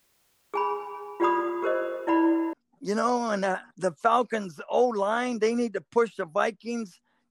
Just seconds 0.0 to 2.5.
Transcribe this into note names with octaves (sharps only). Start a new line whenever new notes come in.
G#4 G#5 B5
F4 G4 D5 F#5 B5 D#6
G4 A#4 C5 D#5
E4 D5 F#5 B5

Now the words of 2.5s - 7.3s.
You know, and uh, the Falcons O line, they need to push the Vikings